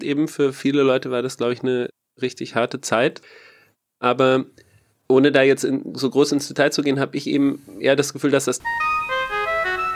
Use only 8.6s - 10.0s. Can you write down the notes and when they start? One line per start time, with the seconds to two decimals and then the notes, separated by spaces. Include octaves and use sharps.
8.65 A#5
8.80 D#6
9.10 C5
9.31 G#4
9.46 E5
9.65 F#4
9.78 E6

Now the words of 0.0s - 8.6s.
eben für viele Leute war das, glaube ich, eine richtig harte Zeit. Aber ohne da jetzt in, so groß ins Detail zu gehen, habe ich eben eher das Gefühl, dass das